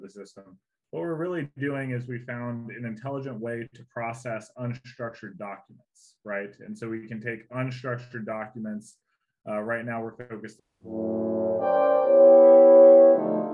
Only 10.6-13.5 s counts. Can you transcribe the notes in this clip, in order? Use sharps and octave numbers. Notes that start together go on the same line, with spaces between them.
F#2 A2
C#4 A#4 C5 D5 G5
B3 E4 G4 C#5
D3 F3 F#3 A3 D#4 A4